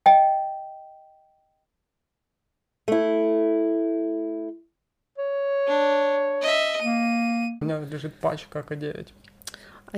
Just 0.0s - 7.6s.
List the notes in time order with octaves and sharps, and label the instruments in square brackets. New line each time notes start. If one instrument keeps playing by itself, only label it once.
[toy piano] D#5 G5
[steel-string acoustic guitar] A3 E4
[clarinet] C#5
[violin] D4
D#5 E5
[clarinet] A#3 [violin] D#7